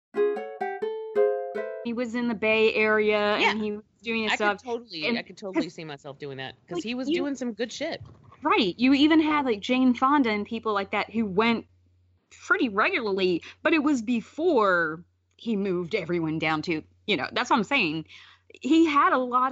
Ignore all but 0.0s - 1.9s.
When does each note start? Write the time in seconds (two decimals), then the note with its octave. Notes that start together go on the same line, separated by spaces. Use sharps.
0.14 C#4 F4 G#4
0.36 A4 C#5 F#5
0.61 G4 F#5
0.82 A4
1.15 G#4 C5 F5
1.55 A4 B4 C5 E5